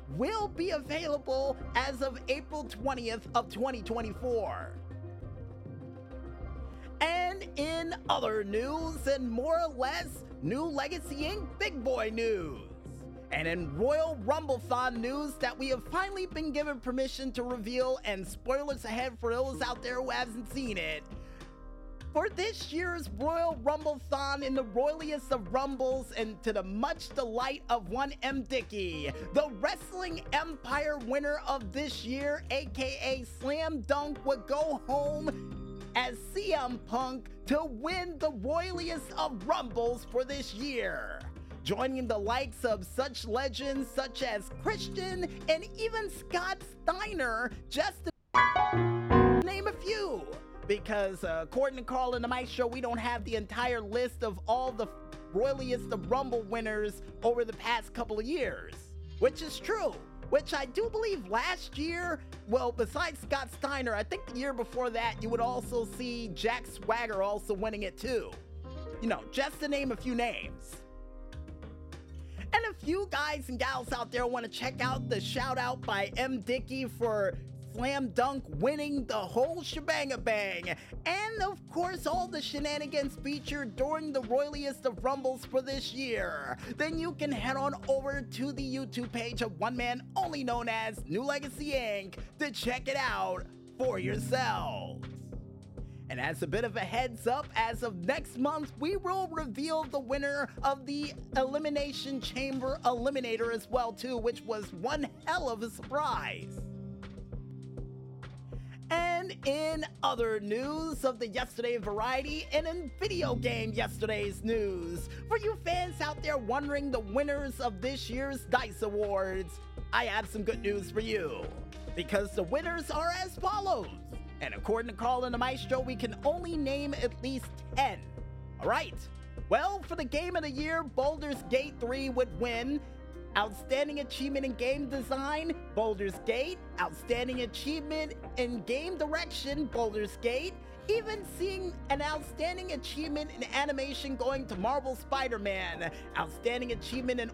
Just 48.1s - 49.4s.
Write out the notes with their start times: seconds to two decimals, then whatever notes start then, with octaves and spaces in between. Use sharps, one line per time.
48.34 B5 C#6 D6 F#6 G#6 B6
48.56 F#5 G#5
48.72 A#2 F4
49.10 A1 A#3 B3 F#4 C6